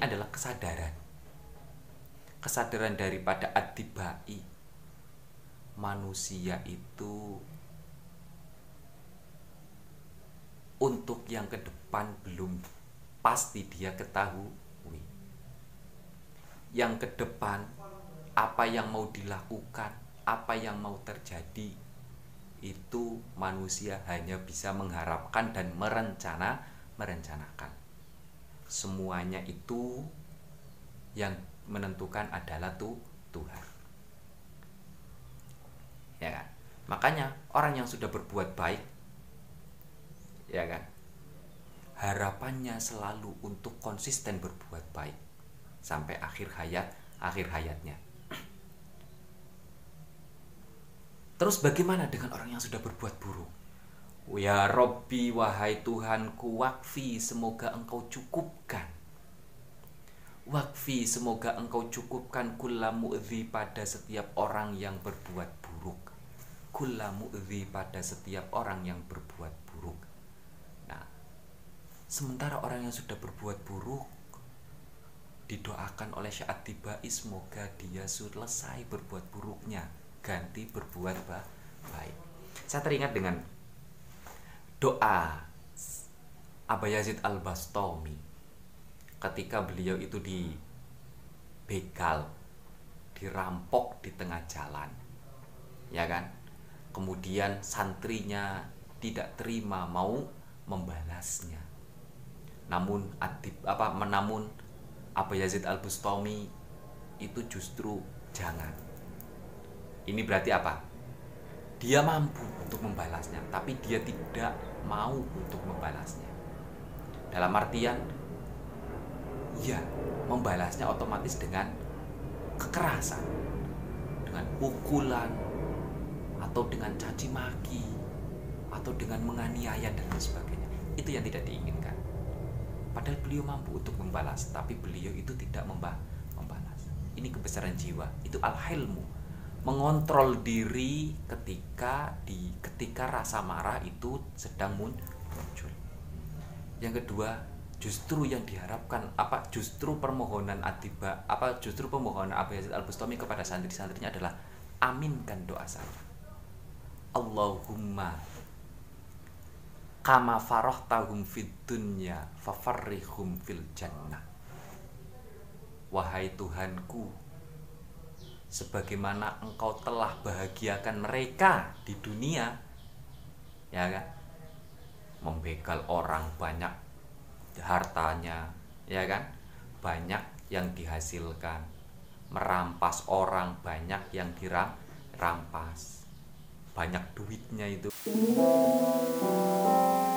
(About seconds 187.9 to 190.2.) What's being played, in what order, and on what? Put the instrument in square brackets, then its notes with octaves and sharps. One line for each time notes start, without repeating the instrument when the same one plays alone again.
[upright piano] G#3
A3
A#3
B3
[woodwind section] E3 [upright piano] C4
[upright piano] C4
B3
[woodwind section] E3
[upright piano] F#3 [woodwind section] G3
[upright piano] G#3 [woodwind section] C4